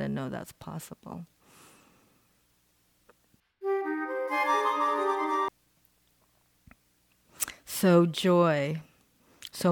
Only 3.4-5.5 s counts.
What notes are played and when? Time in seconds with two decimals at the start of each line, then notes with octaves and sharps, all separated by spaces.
3.62 G4
3.85 D#4
4.08 C5
4.29 D4 G#5 C6
4.46 A#5 D6
4.52 G#4
4.63 C6 D#6
4.74 D4
4.80 A#5 D6
4.95 G4 D#6
5.07 D6
5.17 D#4 C6
5.27 A#5 D6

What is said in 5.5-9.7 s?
So, joy. So,